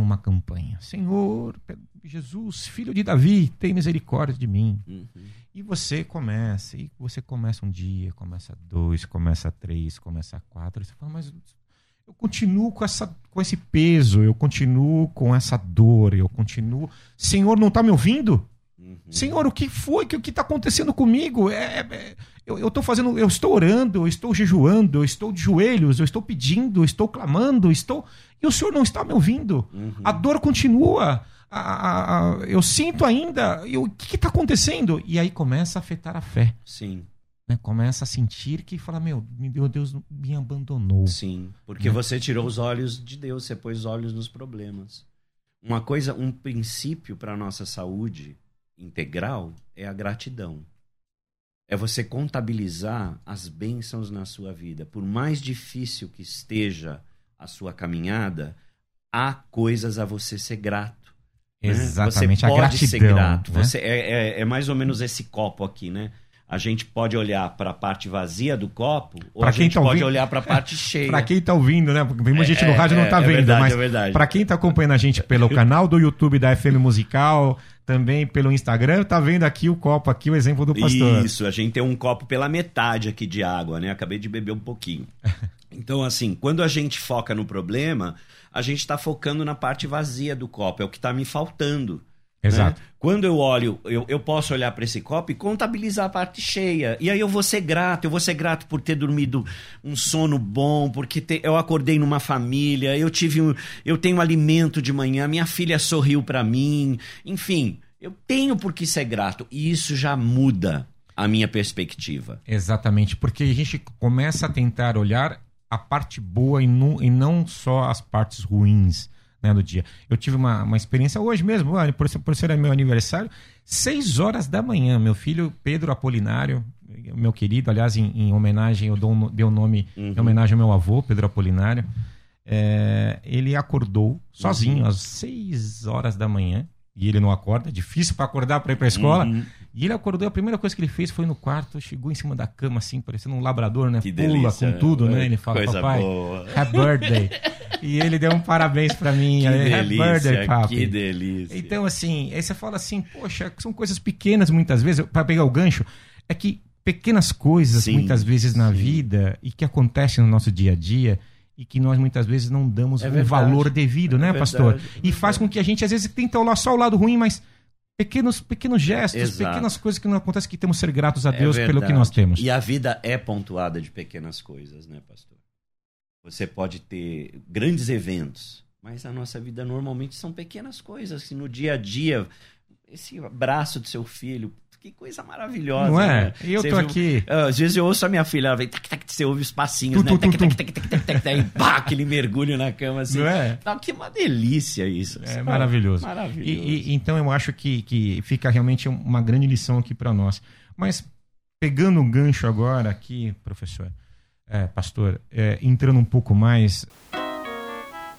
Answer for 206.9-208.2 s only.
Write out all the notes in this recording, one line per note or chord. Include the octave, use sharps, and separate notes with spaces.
C4 D#4 F#4 D#5 E5
A#3 C#5
D4
E4 G#5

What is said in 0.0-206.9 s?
uma campanha. Senhor, Jesus, filho de Davi, tem misericórdia de mim. Uhum. E você começa, e você começa um dia, começa dois, começa três, começa quatro, e você fala, mas eu continuo com, essa, com esse peso, eu continuo com essa dor, eu continuo. Senhor, não está me ouvindo? Uhum. Senhor, o que foi? Que, o que está acontecendo comigo? É, é- eu, eu tô fazendo, eu estou orando, eu estou jejuando, eu estou de joelhos, eu estou pedindo, eu estou clamando, eu estou. E o Senhor não está me ouvindo. Uhum. A dor continua. A- a- a- eu sinto ainda. E o que está acontecendo? E aí começa a afetar a fé. Sim, Né? Começa a sentir que fala: Meu, meu Deus me abandonou. sim. Porque Né? você tirou os olhos de Deus, você pôs os olhos nos problemas. Uma coisa, um princípio para a nossa saúde integral é a gratidão. É você contabilizar as bênçãos na sua vida. Por mais difícil que esteja a sua caminhada, há coisas a você ser grato. né? Exatamente, Você a pode ser gratidão. grato. né? Você, é, é- é mais ou menos esse copo aqui, né? A gente pode olhar para a parte vazia do copo ou Pra a quem gente tá pode ouvindo- olhar para a parte cheia. Pra quem tá ouvindo, né? Porque muita gente no É, rádio não é, tá é vendo, verdade, mas é pra quem tá acompanhando a gente pelo canal do YouTube da FM Musical, também pelo Instagram, tá vendo aqui o copo, aqui o exemplo do pastor. Isso, a gente tem um copo pela metade aqui de água, né? Acabei de beber um pouquinho. Então, assim, quando a gente foca no problema, a gente está focando na parte vazia do copo, é o que está me faltando. Né? Exato. Quando eu olho, eu, eu posso olhar para esse copo e contabilizar a parte cheia. E aí eu vou ser grato, eu vou ser grato por ter dormido um sono bom, porque te- eu acordei numa família, eu tive um, eu tenho alimento de manhã, minha filha sorriu para mim, enfim, eu tenho por que ser grato. E isso já muda a minha perspectiva. Exatamente, porque a gente começa a tentar olhar a parte boa e não, e não só as partes ruins né, do dia. Eu tive uma, uma experiência hoje mesmo, por, ser- por ser meu aniversário, seis horas da manhã, meu filho Pedro Apolinário, meu querido, aliás, em, em homenagem, eu dou um, dei o nome em homenagem ao meu avô, Pedro Apolinário, é, ele acordou sozinho às seis horas da manhã, e ele não acorda, é difícil para acordar para ir para a escola. Uhum. E ele acordou, a primeira coisa que ele fez foi no quarto, chegou em cima da cama, assim, parecendo um labrador, né? Que Pula delícia. com tudo, né? Ele fala, papai, boa. happy birthday. e ele deu um parabéns pra mim. Que aí, happy birthday, delícia, papi. que delícia. Então, assim, aí você fala assim, poxa, são coisas pequenas muitas vezes, para pegar o gancho, é que pequenas coisas Sim, muitas vezes na sim. vida e que acontecem no nosso dia a dia e que nós muitas vezes não damos É o verdade. valor devido, né, É pastor? verdade, é E faz com que a gente às vezes tenta olhar só o lado ruim, mas pequenos pequenos gestos, Exato. pequenas coisas que não acontecem que temos que ser gratos a É Deus pelo que nós temos. E a vida é pontuada de pequenas coisas, né, pastor? Você pode ter grandes eventos, mas a nossa vida normalmente são pequenas coisas que no dia a dia, esse abraço do seu filho, que coisa maravilhosa. Não é? né? E eu Você tô viu- aqui. Ah, Às vezes eu ouço a minha filha, ela vem, tac, tac, você ouve os passinhos, Tu, né? tu, Tac, tac, tac, tac, tac, tac, e pá, aquele mergulho na cama, assim. Não é? Não, que uma delícia isso. É maravilhoso. Maravilhoso. E, e- então eu acho que, que fica realmente uma grande lição aqui para nós. Mas pegando o gancho agora aqui, professor, é, pastor, é, entrando um pouco mais